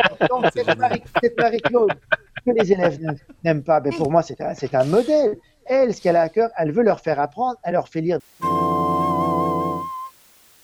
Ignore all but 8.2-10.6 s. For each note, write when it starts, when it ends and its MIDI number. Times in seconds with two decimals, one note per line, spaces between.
8.42 9.80 41
8.42 9.80 50
8.42 9.80 52
8.42 10.05 84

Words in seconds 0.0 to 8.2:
donc cette Marie-Claude que les élèves n'aiment pas, ben pour moi c'est un, un modèle elle, ce qu'elle a à cœur, elle veut leur faire apprendre, elle leur fait lire